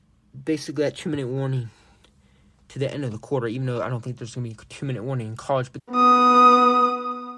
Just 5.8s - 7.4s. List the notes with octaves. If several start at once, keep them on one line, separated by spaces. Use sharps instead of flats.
B3 D#6